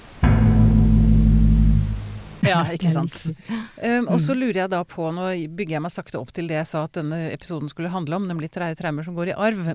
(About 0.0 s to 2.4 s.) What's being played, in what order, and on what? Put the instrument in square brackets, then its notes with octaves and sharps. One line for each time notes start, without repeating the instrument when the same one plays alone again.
[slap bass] G#1 A2 B3